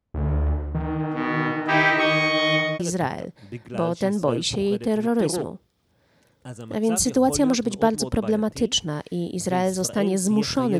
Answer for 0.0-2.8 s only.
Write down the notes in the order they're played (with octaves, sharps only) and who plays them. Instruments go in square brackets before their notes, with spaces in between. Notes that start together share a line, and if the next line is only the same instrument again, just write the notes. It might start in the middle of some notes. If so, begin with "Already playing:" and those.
[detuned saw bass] D2
D#3
[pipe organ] B2
D#4 E4 G4
D#5 C#6